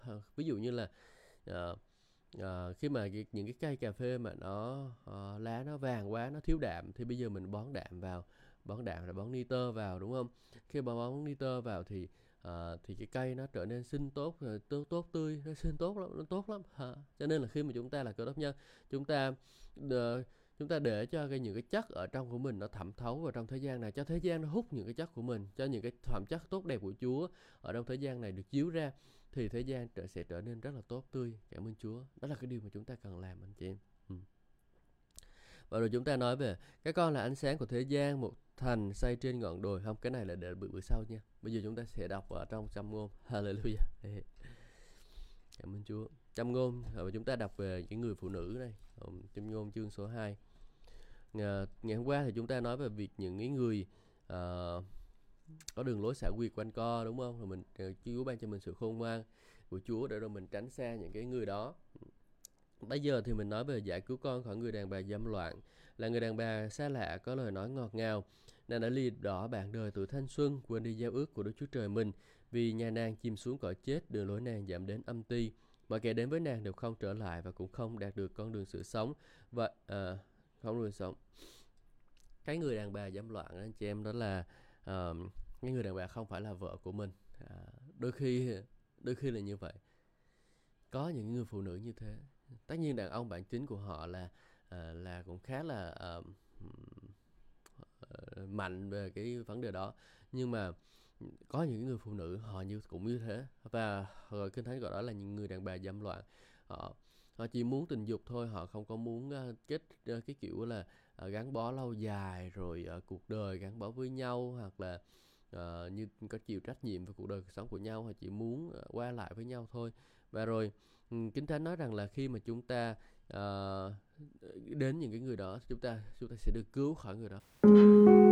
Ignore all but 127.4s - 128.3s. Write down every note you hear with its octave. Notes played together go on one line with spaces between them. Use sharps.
G#3
F#4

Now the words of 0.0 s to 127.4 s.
Uh, ví dụ như là uh, à, khi mà những cái cây cà phê mà nó à, lá nó vàng quá nó thiếu đạm thì bây giờ mình bón đạm vào bón đạm là bón nitơ vào đúng không? Khi mà bón nitơ vào thì à, thì cái cây nó trở nên sinh tốt tốt tốt tươi nó sinh tốt lắm nó tốt lắm. Ha. cho nên là khi mà chúng ta là cơ đốc nhân chúng ta uh, chúng ta để cho cái những cái chất ở trong của mình nó thẩm thấu vào trong thế gian này cho thế gian nó hút những cái chất của mình cho những cái phẩm chất tốt đẹp của Chúa ở trong thế gian này được chiếu ra thì thế gian trở sẽ trở nên rất là tốt tươi cảm ơn Chúa. Đó là cái điều mà chúng ta cần làm anh chị em. Ừ. và rồi chúng ta nói về cái con là ánh sáng của thế gian một thành xây trên ngọn đồi. Không cái này là để bữa bữa sau nha. Bây giờ chúng ta sẽ đọc ở trong trăm ngôn. Hallelujah. Cảm ơn Chúa. Trăm ngôn và chúng ta đọc về những người phụ nữ này trăm ngôn chương số 2 ngày, ngày hôm qua thì chúng ta nói về việc những cái người uh, có đường lối xả quyệt quanh co đúng không? Rồi mình ờ, Chúa ban cho mình sự khôn ngoan của Chúa để rồi mình tránh xa những cái người đó. Bây giờ thì mình nói về giải cứu con khỏi người đàn bà dâm loạn. Là người đàn bà xa lạ có lời nói ngọt ngào. Nàng đã lìa đỏ bạn đời tuổi thanh xuân Quên đi giao ước của Đức Chúa Trời mình. Vì nhà nàng chìm xuống cõi chết Đường lối nàng giảm đến âm ti. Mọi kẻ đến với nàng đều không trở lại Và cũng không đạt được con đường sự sống Và à, không đường sống. Cái người đàn bà dâm loạn anh chị em đó là uh, cái người đàn bà không phải là vợ của mình. À, đôi khi đôi khi là như vậy. Có những người phụ nữ như thế. Tất nhiên đàn ông bản chính của họ là à, là cũng khá là à, ờ, mạnh về cái vấn đề đó. Nhưng mà có những người phụ nữ họ như cũng như thế. Và rồi kinh thánh gọi đó là những người đàn bà dâm loạn. Họ họ chỉ muốn tình dục thôi. Họ không có muốn uh, kết uh, cái kiểu là uh, gắn bó lâu dài rồi uh, cuộc đời gắn bó với nhau hoặc là uh, như có chịu trách nhiệm về cuộc đời cuộc sống của nhau họ chỉ muốn uh, qua lại với nhau thôi. Và rồi ừ, um, kinh thánh nói rằng là khi mà chúng ta uh, đến những cái người đó chúng ta chúng ta sẽ được cứu khỏi người đó.